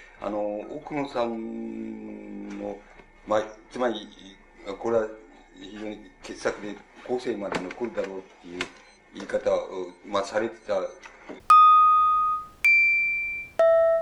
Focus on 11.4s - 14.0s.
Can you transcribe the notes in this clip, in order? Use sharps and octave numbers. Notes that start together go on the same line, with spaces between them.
D#6
D7
E5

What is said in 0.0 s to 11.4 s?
あの、奥野さんの、まあ、つまり、これは非常に傑作で後世まで残るだろうっていう言い方を、まあ、されてたの、